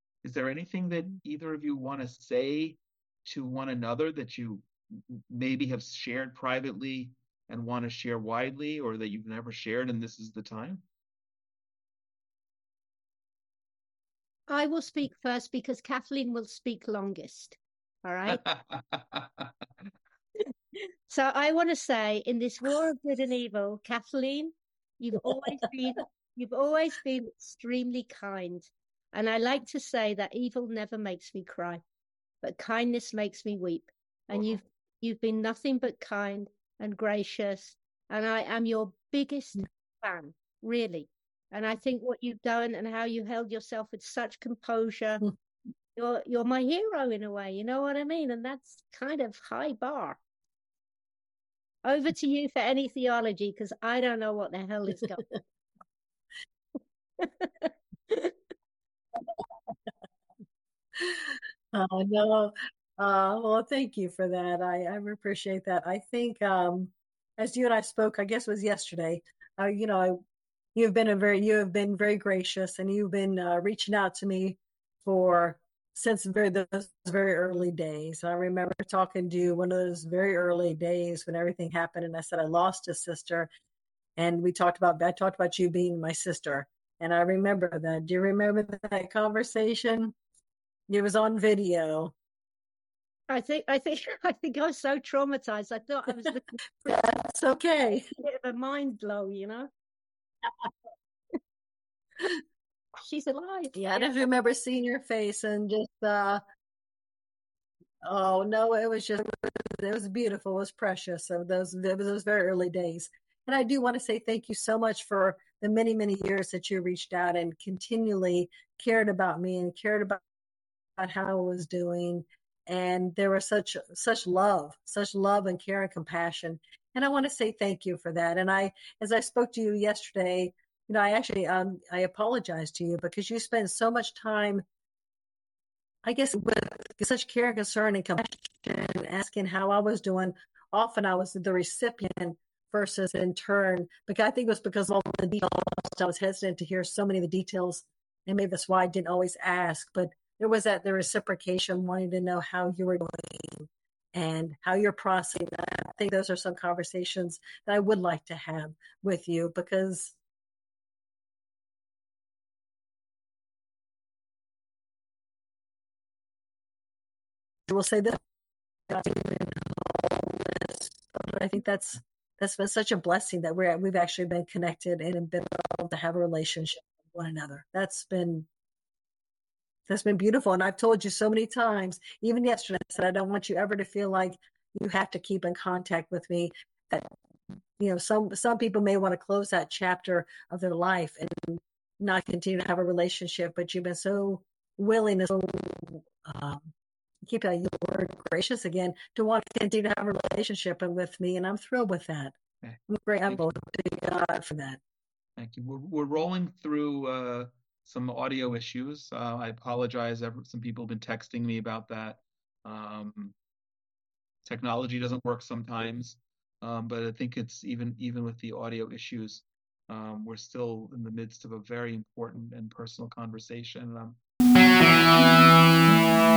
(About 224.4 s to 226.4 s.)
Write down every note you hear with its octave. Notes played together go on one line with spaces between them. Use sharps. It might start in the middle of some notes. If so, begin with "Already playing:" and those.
Already playing: B3
F#3
E3 B3
C4
C4
G3
A3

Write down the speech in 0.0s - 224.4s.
is there anything that either of you want to say to one another that you maybe have shared privately and want to share widely, or that you've never shared and this is the time? I will speak first because Kathleen will speak longest. All right. So I want to say in this war of good and evil, Kathleen, you've always been you've always been extremely kind. And I like to say that evil never makes me cry, but kindness makes me weep. And you've you've been nothing but kind and gracious. And I am your biggest mm. fan, really. And I think what you've done and how you held yourself with such composure, mm. you're you're my hero in a way, you know what I mean? And that's kind of high bar. Over to you for any theology, because I don't know what the hell is going Oh no. Uh, well, thank you for that. I, I appreciate that. I think um, as you and I spoke, I guess was yesterday. Uh, you know, I, you've been a very you have been very gracious, and you've been uh, reaching out to me for since very those very early days. I remember talking to you one of those very early days when everything happened, and I said I lost a sister, and we talked about I talked about you being my sister, and I remember that. Do you remember that conversation? It was on video. I think I think I think I was so traumatized. I thought I was looking That's okay. a bit of a mind blow, you know. She's alive. Yeah, I just remember seeing your face and just uh oh no, it was just it was beautiful, it was precious. So those it was those very early days. And I do want to say thank you so much for the many, many years that you reached out and continually cared about me and cared about how I was doing. And there was such such love, such love and care and compassion. And I want to say thank you for that. And I, as I spoke to you yesterday, you know, I actually um I apologize to you because you spend so much time, I guess, with such care and concern and compassion, asking how I was doing. Often I was the recipient versus in turn, because I think it was because of all the details. I was hesitant to hear so many of the details, and maybe that's why I didn't always ask. But there was that the reciprocation, wanting to know how you were doing and how you're processing that. I think those are some conversations that I would like to have with you because will say this. I think that's that's been such a blessing that we're we've actually been connected and been able to have a relationship with one another. That's been that's been beautiful. And I've told you so many times, even yesterday, I said I don't want you ever to feel like you have to keep in contact with me. That you know, some some people may want to close that chapter of their life and not continue to have a relationship, but you've been so willing and so um, keep that word gracious again to want to continue to have a relationship with me, and I'm thrilled with that. Okay. I'm grateful to God for that. Thank you. We're, we're rolling through uh, some audio issues. Uh, I apologize. Some people have been texting me about that. Um, technology doesn't work sometimes, um, but I think it's even even with the audio issues, um, we're still in the midst of a very important and personal conversation, and I'm